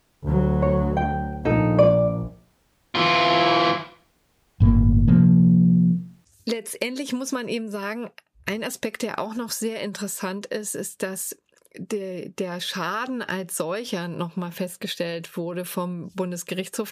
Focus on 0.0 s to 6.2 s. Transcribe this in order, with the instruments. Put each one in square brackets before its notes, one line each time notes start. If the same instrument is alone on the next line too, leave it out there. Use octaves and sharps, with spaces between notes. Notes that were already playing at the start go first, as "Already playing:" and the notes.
[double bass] D2 F#3
[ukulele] C#5
G5
[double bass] A#1 [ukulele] D#4 A4
[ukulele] D5
[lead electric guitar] E3 F4
[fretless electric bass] G1 A2 A#3
C3 F3 A#3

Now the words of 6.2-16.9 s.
letztendlich muss man eben sagen, ein Aspekt, der auch noch sehr interessant ist, ist, dass der, der Schaden als solcher nochmal festgestellt wurde vom Bundesgerichtshof.